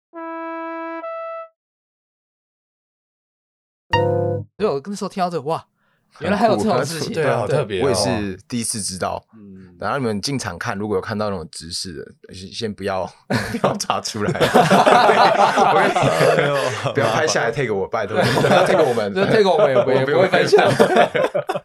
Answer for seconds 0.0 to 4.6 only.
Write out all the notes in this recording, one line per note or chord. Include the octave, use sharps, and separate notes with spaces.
E4
E5
G#2 D3 F3 B4 A#5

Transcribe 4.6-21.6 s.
我就那时候听到这哇。原来还有这种事情，对啊，好特别。我也是第一次知道。嗯，然后你们进场看，如果有看到那种直视的，先不要不要查出来，不要拍下来 take 我，拜托，take 我们，take 我们也不会分享。